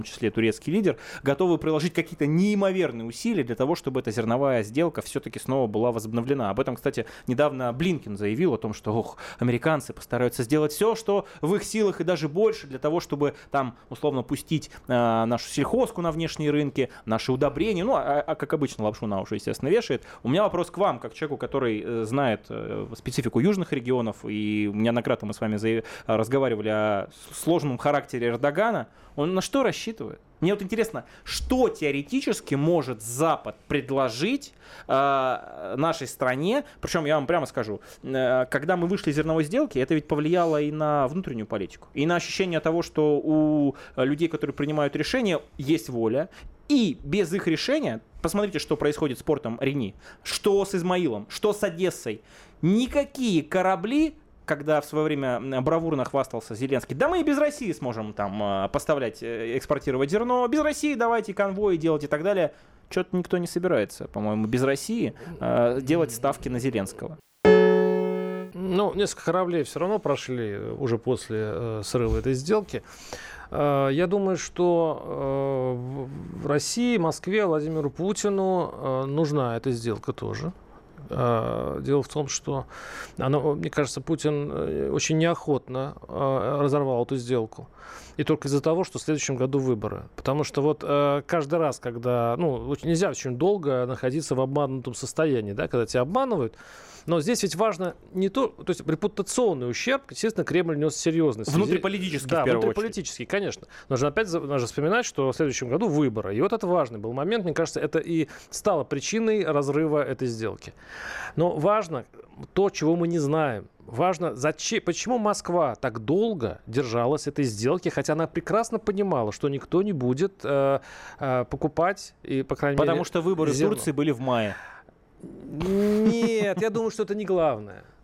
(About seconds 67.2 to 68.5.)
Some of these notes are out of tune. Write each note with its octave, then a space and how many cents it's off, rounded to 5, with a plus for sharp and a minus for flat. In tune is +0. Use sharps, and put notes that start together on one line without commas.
F#3 +0 A4 -45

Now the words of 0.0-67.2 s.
числе турецкий лидер, готовы приложить какие-то неимоверные усилия для того, чтобы эта зерновая сделка все-таки снова была возобновлена. Об этом, кстати, недавно Блинкин заявил о том, что ох, американцы постараются сделать все, что в их силах и даже больше для того, чтобы там условно пустить э, нашу сельхозку на внешние рынки, наши удобрения, ну, а, а как обычно лапшу на уши, естественно, вешает. У меня вопрос к вам, как человеку, который э, знает э, специфику южных регионов, и неоднократно мы с вами разговаривали о сложном характере Эрдогана. Он на что рассчитывает? Мне вот интересно, что теоретически может Запад предложить э, нашей стране? Причем я вам прямо скажу, э, когда мы вышли из зерновой сделки, это ведь повлияло и на внутреннюю политику, и на ощущение того, что у людей, которые принимают решения, есть воля, и без их решения, посмотрите, что происходит с портом Рени, что с Измаилом, что с Одессой, никакие корабли когда в свое время бравурно хвастался Зеленский, да мы и без России сможем там э, поставлять, э, экспортировать зерно, без России давайте конвои делать и так далее. Что-то никто не собирается, по-моему, без России э, делать ставки на Зеленского.